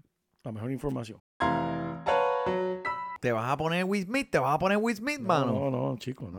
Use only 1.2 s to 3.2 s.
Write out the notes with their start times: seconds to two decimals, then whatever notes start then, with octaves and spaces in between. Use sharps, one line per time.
1.40 F1 E3 F5 A#5 C6 G#6
2.06 B4 C#5 F5 F#5 A5 A#5
2.46 F#3
2.85 B5 E6 B6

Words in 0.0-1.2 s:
la mejor información.